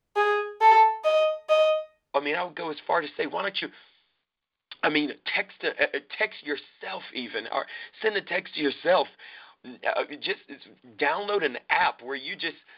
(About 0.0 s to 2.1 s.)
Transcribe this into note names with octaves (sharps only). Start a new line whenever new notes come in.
G#4
A4
D#5
D#5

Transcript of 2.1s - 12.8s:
I mean, I would go as far to say, why don't you I mean, text uh, uh, text yourself even, or send a text to yourself. Uh, just download an app where you just